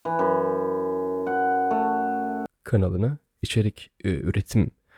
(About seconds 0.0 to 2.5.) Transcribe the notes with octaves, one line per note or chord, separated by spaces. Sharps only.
E3
F#2
F#5
A3